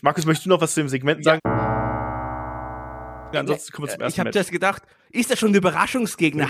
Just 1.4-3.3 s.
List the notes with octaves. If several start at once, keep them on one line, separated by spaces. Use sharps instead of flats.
B1 A2 A3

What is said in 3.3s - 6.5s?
Ja, Ansonsten kommen wir zum ersten Ich habe das gedacht, ist das schon ein Überraschungsgegner?